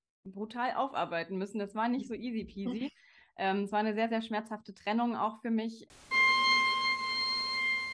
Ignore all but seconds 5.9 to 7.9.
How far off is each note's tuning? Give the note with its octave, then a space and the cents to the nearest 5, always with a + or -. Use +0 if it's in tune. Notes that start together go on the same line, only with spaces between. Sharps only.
C6 +15
C6 +10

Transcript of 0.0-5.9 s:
brutal aufarbeiten müssen. Das war nicht so easy peasy. ähm, es war eine sehr, sehr schmerzhafte Trennung auch für mich.